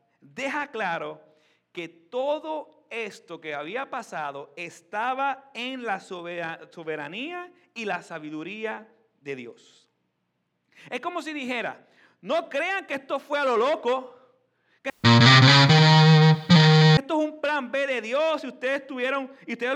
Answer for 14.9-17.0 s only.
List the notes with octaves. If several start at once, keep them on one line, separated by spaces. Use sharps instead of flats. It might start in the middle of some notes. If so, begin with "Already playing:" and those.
A#2
A#2
C3
C3
C#3
D#3
F3
D#3